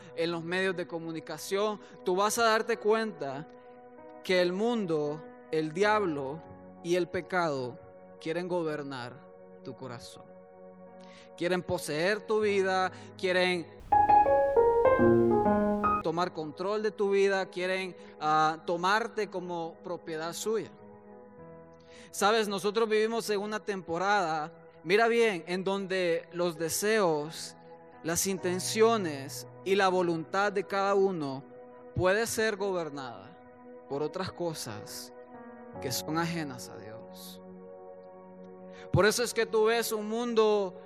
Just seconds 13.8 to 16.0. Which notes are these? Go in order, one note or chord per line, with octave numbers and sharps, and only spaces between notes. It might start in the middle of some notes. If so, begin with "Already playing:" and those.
G#5
G#5
C#5
A#4
C5
A#2
G#4
G#3
D#6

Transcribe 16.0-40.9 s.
tomar control de tu vida, quieren ah, tomarte como propiedad suya. Sabes, nosotros vivimos en una temporada, mira bien, en donde los deseos, las intenciones y la voluntad de cada uno puede ser gobernada por otras cosas que son ajenas a Dios. Por eso es que tú ves un mundo